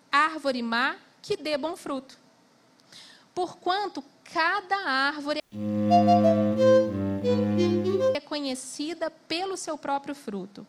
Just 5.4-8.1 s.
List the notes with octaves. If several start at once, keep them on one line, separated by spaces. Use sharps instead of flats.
G#2
F5
F5
E5
A2 C5
G2
G#2 B4
F4
F#4
G4
C5